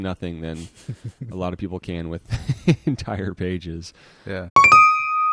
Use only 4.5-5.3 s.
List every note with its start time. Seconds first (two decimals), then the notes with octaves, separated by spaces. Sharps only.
4.56 C#6
4.64 D7
4.72 D#6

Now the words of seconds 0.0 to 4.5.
nothing than a lot of people can with entire pages Yeah.